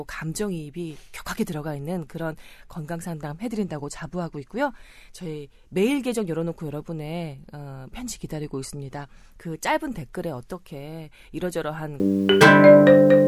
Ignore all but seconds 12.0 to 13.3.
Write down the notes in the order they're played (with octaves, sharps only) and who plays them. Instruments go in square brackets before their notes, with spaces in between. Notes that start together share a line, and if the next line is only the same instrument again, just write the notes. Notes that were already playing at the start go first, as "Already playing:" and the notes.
Already playing: [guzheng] G2
[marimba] G4
[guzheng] D3 G3 C4 E4 [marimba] A4
[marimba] D5
C5
C5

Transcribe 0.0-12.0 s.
감정이입이 격하게 들어가 있는 그런 건강 상담 해드린다고 자부하고 있고요. 저희 메일 계정 열어놓고 여러분의 어, 편지 기다리고 있습니다. 그 짧은 댓글에 어떻게 이러저러한